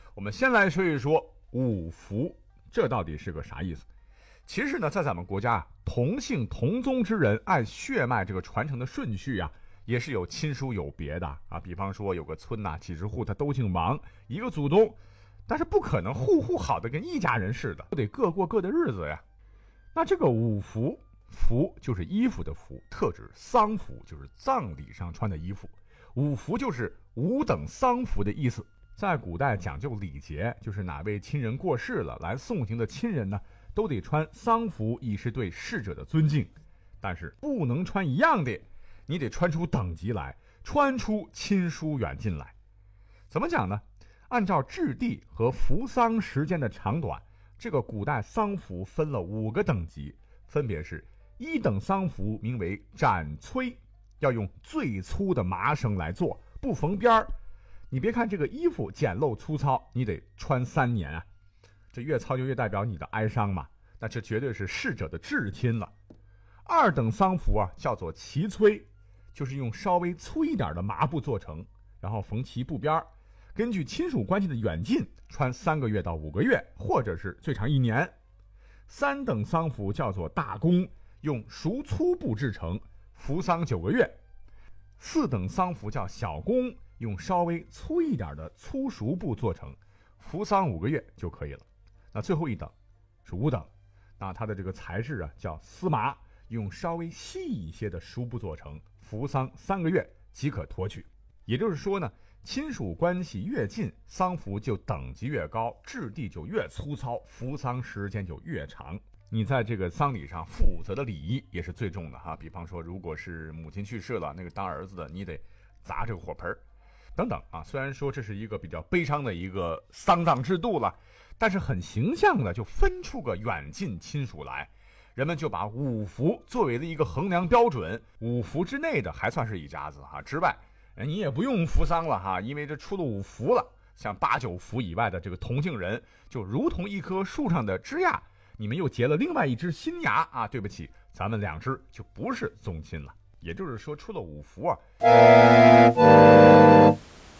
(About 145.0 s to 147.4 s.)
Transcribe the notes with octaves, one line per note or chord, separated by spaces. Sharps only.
A#2 B3 A#4 E5 F5 G#5
G#2 D#3 G3 A#3 B4 A5